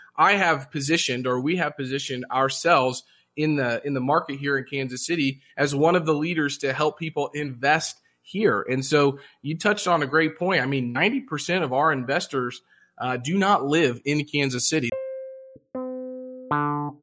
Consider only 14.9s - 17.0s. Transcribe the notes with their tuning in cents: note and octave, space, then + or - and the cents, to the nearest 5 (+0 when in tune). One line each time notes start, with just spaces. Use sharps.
C5 +15
C4 -40
D3 -5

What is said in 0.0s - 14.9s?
I have positioned, or we have positioned ourselves in the in the market here in Kansas City as one of the leaders to help people invest here. And so you touched on a great point. I mean, 90% of our investors uh, do not live in Kansas City.